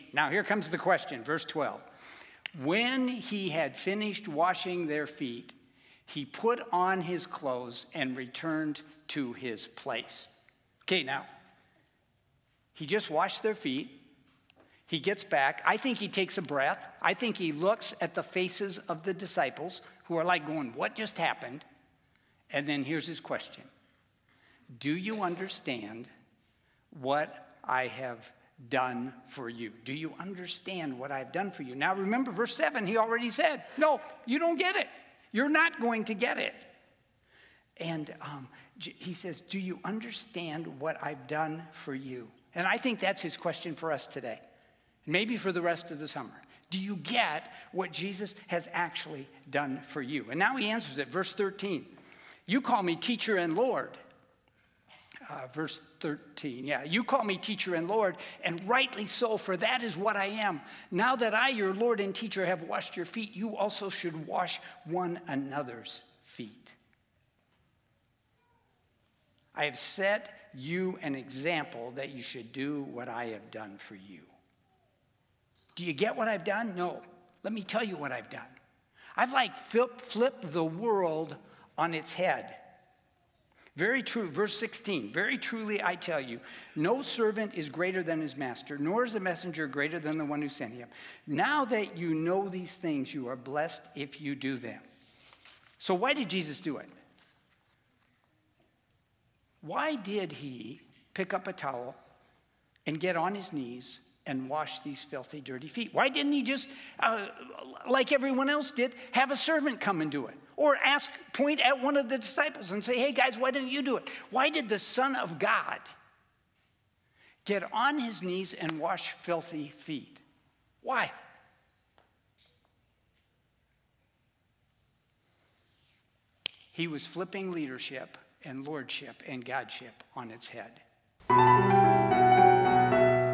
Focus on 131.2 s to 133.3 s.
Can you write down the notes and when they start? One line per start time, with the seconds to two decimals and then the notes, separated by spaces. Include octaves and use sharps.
131.30 B2 B5
131.38 A5
131.47 B5
131.57 G3
131.70 G5
131.84 E4
132.11 B2 F#5
132.32 F#5
132.37 F#3 G5
132.65 B2 F#5
132.92 B2 E5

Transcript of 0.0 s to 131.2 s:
Now, here comes the question, verse 12. When he had finished washing their feet, he put on his clothes and returned to his place. Okay, now, he just washed their feet. He gets back. I think he takes a breath. I think he looks at the faces of the disciples who are like going, What just happened? And then here's his question Do you understand what I have done for you? Do you understand what I've done for you? Now remember, verse 7, he already said, No, you don't get it. You're not going to get it. And um, he says, Do you understand what I've done for you? And I think that's his question for us today, maybe for the rest of the summer. Do you get what Jesus has actually done for you? And now he answers it, verse 13. You call me teacher and Lord. Uh, verse 13, yeah. You call me teacher and Lord, and rightly so, for that is what I am. Now that I, your Lord and teacher, have washed your feet, you also should wash one another's feet. I have set you an example that you should do what I have done for you. Do you get what I've done? No. Let me tell you what I've done. I've like flip, flipped the world on its head. Very true. Verse 16. Very truly I tell you, no servant is greater than his master, nor is a messenger greater than the one who sent him. Now that you know these things, you are blessed if you do them. So, why did Jesus do it? Why did he pick up a towel and get on his knees and wash these filthy, dirty feet? Why didn't he just, uh, like everyone else did, have a servant come and do it? Or ask, point at one of the disciples and say, hey guys, why didn't you do it? Why did the Son of God get on his knees and wash filthy feet? Why? He was flipping leadership and lordship and godship on its head.